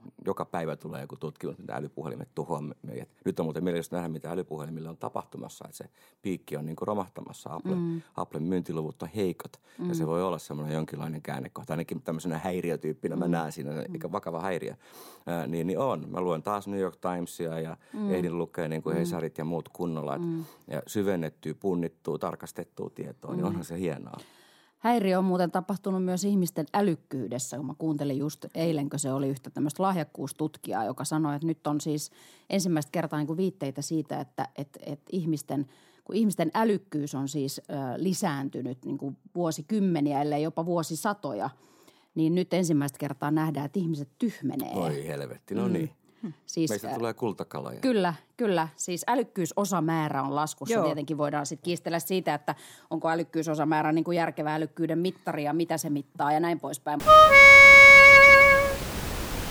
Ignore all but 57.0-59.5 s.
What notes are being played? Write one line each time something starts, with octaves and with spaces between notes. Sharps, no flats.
D#5
C#5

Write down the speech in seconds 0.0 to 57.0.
joka päivä tulee joku tutkimus, mitä älypuhelimet tuhoaa meidät. Nyt on muuten mielenkiintoista nähdä, mitä älypuhelimille on tapahtumassa, että se piikki on niin kuin romahtamassa. Apple, mm. Applen myyntiluvut on heikot mm. ja se voi olla semmoinen jonkinlainen käännekohta. Ainakin tämmöisenä häiriötyyppinä mm. mä näen siinä, mm. vakava häiriö. Ää, niin, niin on. Mä luen taas New York Timesia ja mm. ehdin lukea niin kuin mm. Hesarit ja muut kunnolla. Mm. Ja syvennettyä, punnittua, tarkastettua tietoa, niin mm. niin onhan se hienoa. Häiriö on muuten tapahtunut myös ihmisten älykkyydessä, kun mä kuuntelin just eilenkö se oli yhtä tämmöistä lahjakkuustutkijaa, joka sanoi, että nyt on siis ensimmäistä kertaa niin kuin viitteitä siitä, että, että, että ihmisten, kun ihmisten älykkyys on siis ö, lisääntynyt niin kuin vuosikymmeniä, ellei jopa vuosisatoja, niin nyt ensimmäistä kertaa nähdään, että ihmiset tyhmenee. Oi helvetti, no niin. Mm. Siis, Meistä tulee kultakaloja. Kyllä, kyllä. Siis älykkyysosamäärä on laskussa. Joo. Tietenkin voidaan sitten kiistellä siitä, että onko älykkyysosamäärä niin kuin järkevä älykkyyden mittari ja mitä se mittaa ja näin poispäin.